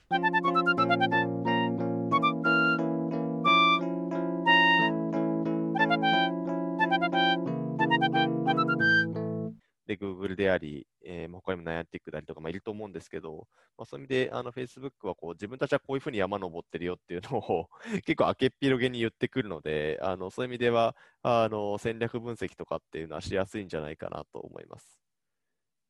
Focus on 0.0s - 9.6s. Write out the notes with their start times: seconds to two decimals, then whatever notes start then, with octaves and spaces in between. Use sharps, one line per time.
0.11 F3 C#4 F4 G5
0.23 A5
0.33 A5
0.44 F3 C#4 F4 C#6
0.55 E6
0.66 F6
0.77 A#2 F3 A#3 C#4 E6
0.89 F5
1.00 G5
1.11 A#2 F3 A#3 C#4 A5
1.45 A#2 F3 A#3 C#4 A#5
1.77 A#2 F3 A#3 C#4
2.11 E3 A#3 C#4 E4 C#6
2.23 D6
2.44 E3 A#3 C#4 E4 F6
2.78 E3 A#3 C#4 E4
3.11 E3 A#3 C#4 E4
3.45 F3 C#4 E4 D6
3.79 F3 C#4 E4
4.11 F3 C#4 E4
4.46 F3 C#4 E4 A#5
4.79 E3 A3 C#4 E4
5.13 E3 A3 C#4 E4
5.46 E3 A3 C#4 E4
5.75 G5
5.79 E3 A3 C#4 E4 A5
5.89 F5
6.02 G5
6.12 F3 C#4 E4
6.46 F3 C#4 E4
6.79 F3 C#4 E4 A5
6.91 G5
7.01 F5
7.12 F3 C#4 E4 G5
7.46 C#3 E3 A#3 E4
7.79 C#3 E3 A#3 E4 A5
7.90 A#5
8.01 G5
8.12 C#3 E3 A#3 E4 G5
8.46 C#3 E3 A#3 E4 G5
8.57 E6
8.68 F6
8.79 A2 E3 A3 G6
9.13 A2 E3 A3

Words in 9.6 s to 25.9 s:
で Google であり、えー、他にもナヤンティックでありとか、まあ、いると思うんですけど、まあ、そういう意味であの Facebook はこう自分たちはこういうふうに山登ってるよっていうのを 結構明けっぴろげに言ってくるので、あのそういう意味ではあの戦略分析とかっていうのはしやすいんじゃないかなと思います。